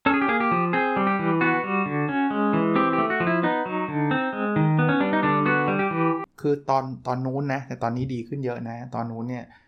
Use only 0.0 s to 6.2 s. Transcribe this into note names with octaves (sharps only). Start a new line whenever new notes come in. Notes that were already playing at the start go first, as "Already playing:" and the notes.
C#4 A4
G#4
G4
A#3 G#4
G4
F3
C4 G#4
G3
G4
E3
B3 F#4
G3
D3
C#4
G#3
E3
C4 G4
G4
A3
F#4
F3
E4
B3 D#4
F#3
D3
C4
G#3
D#3
B3
C#4
G3 D4
D#4
D3 D4
B3 F#4
G3
G4
E3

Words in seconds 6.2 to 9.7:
คือตอนตอนนู้นนะแต่ตอนนี้ดีขึ้นเยอะนะ ตอนนู้นเนี่ย